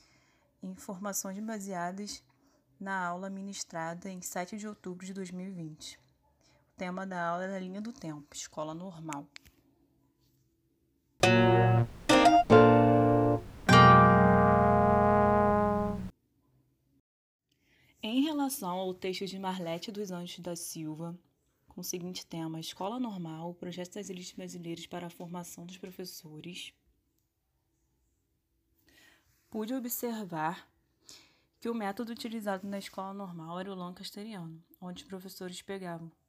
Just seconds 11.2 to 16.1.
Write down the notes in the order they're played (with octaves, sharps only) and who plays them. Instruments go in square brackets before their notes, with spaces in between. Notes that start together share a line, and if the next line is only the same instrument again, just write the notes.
[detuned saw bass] A#2 [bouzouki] F#3
[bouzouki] A#3 C4 D4 [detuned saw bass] D#4
[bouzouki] F5
[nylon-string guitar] A#2 D4 A4 C5 F5
[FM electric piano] F2 B2 F#3 [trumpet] G#3 [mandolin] A#3 G5